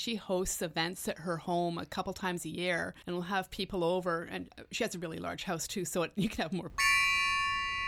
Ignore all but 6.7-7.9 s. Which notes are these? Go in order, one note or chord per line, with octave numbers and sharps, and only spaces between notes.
C#6 A6 B6 C#7 D7 F7